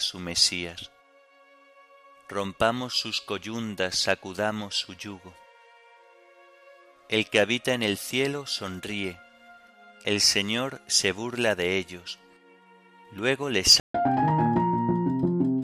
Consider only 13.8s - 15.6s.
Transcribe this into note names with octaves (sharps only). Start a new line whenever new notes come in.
F5
C3 G5
G#5
D#3
A#5
A#2 G#5
F3 A#5
A#2
F3
C3
F3
C3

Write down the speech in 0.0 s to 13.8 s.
su Mesías. Rompamos sus coyundas, sacudamos su yugo. El que habita en el cielo sonríe, el Señor se burla de ellos, luego les